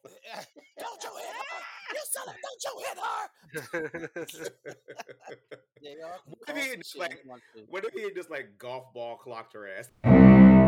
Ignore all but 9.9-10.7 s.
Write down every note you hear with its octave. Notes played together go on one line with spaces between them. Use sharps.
C2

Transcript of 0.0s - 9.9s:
Eh, eh, don't you hit her! You son of! Don't you hit her! Yeah, What if he call some just, like, if you want to. what if he had just like golf ball clocked her ass?